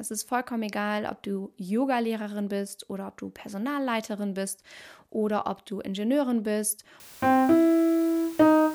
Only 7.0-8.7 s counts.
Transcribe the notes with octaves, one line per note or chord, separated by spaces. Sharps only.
C4
E4
D#4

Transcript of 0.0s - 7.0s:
Es ist vollkommen egal, ob du Yoga-Lehrerin bist oder ob du Personalleiterin bist oder ob du Ingenieurin bist